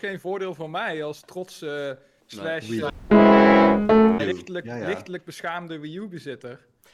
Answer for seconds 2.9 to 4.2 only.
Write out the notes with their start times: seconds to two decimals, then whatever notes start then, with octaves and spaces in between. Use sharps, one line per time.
3.11 F#2 C#3 E3 G#3 C4 E4
3.89 F#2 A3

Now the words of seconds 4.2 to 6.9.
lichtelijk, Ja, ja. lichtelijk beschaamde Wii U-bezitter.